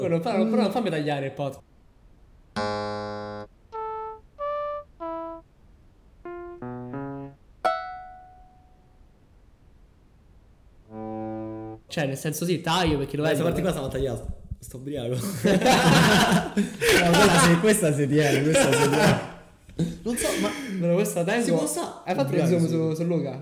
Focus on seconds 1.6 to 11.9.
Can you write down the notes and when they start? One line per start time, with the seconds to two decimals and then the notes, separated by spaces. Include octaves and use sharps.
2.57 G#2
3.73 A4
4.40 D5
5.01 E4
6.25 F4
6.62 B2
6.93 C#3
7.65 E5 F#5
10.86 A2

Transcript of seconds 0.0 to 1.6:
Però, però, però non fammi tagliare il pot.